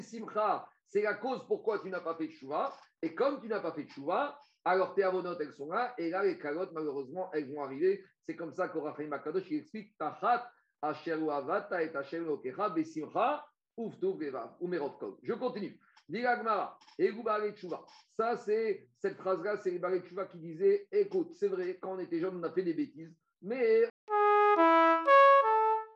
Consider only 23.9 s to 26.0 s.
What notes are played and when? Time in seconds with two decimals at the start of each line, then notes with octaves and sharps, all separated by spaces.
24.11 G#4
24.57 E4
25.08 C#5
25.44 A4